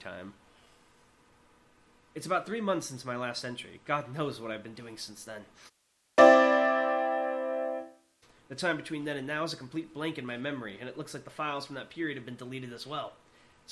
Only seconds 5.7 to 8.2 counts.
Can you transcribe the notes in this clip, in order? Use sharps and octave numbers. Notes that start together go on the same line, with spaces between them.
C4 E4 D5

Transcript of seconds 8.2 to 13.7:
The time between then and now is a complete blank in my memory, and it looks like the files from that period have been deleted as well. As